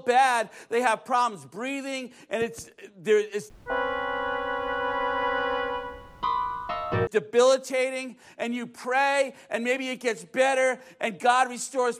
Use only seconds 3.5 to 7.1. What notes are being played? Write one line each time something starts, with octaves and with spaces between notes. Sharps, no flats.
C4 C#4 B4
B5 C6 D6 D#6 F#6
D#5 F5 A5 C#6 D#6 E6
A#1 G2 A#2 F#4 D5 G6